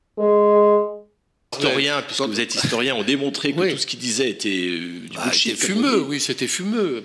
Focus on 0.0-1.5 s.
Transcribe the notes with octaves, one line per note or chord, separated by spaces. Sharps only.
G#3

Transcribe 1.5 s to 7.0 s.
Historiens, puisque vous êtes historien, ont démontré que oui. tout ce qu'il disait était du bah, bullshit. fumeux, oui, c'était fumeux.